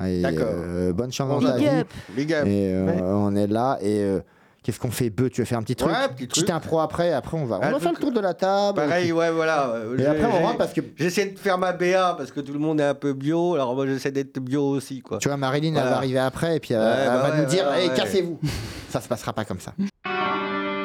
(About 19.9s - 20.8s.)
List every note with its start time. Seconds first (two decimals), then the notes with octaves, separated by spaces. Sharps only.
20.05 G3 F#4
20.21 D#4
20.26 D4
20.47 D4
20.67 D4